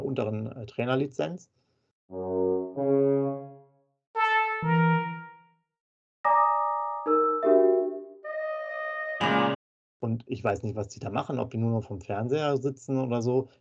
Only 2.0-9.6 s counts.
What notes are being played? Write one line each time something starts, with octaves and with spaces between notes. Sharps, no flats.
F#2
C#3
A4
E3 A#4
D5 G#5 A#5 D6 D#6 A#6
D#4 A#4 E6
D4 F#4 G4 A#4 E5
D#5
A#2 C#3 G#3 G#5 B5 D6